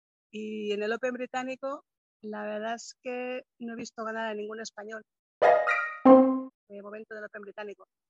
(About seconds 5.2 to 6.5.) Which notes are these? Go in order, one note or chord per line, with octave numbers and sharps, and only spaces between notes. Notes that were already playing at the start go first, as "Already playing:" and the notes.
B4 D5 D#5 F5 G#5 A#6
D#6 F6 A#6 B6 D7
C4 C5 C6